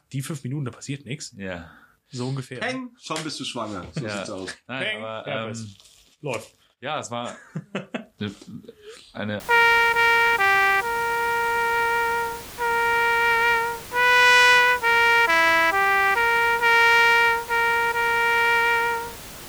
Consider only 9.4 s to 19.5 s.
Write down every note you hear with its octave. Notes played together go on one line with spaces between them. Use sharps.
A#4
A#4
G4
A#4
A#4
B4
A#4
E4
G4
A#4
A#4
A#4
A#4